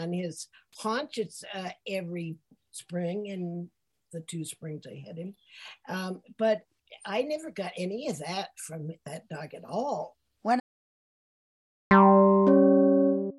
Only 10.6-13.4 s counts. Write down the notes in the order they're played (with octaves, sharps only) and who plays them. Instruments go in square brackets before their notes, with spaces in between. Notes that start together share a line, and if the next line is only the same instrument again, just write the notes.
[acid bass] G3 [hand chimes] A#5 C6
[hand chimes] C#4 C#5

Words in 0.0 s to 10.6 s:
on his haunches uh, every spring and the two springs I had him. Um, but I never got any of that from that dog at all. When